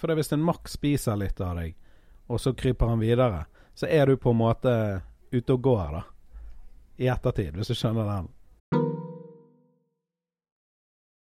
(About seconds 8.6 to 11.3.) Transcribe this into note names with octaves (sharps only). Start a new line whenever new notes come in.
D#3 F3 G3 B3 A#4 B4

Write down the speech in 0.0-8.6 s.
For det hvis en makk spiser litt av deg, og så kryper han videre, så er du på en måte ute og går, da. I ettertid, hvis du skjønner den.